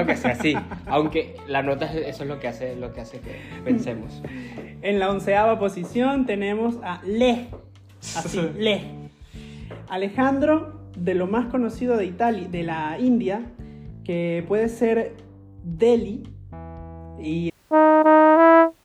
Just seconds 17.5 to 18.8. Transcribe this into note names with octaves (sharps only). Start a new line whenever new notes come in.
D#4
D#4
E4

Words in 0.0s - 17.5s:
que sea así. Aunque la nota es- eso es lo que hace, lo que hace que pensemos. En la onceava posición tenemos a Leh. Así, Leh. Alejandro, de lo más conocido de Italia, de la India, que puede ser Delhi, y